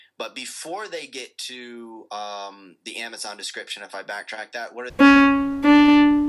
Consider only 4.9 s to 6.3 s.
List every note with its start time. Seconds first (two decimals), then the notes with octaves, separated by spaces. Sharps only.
5.00 C#4
5.64 D4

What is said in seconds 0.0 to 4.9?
But before they get to um, the Amazon description, if I backtrack that, what are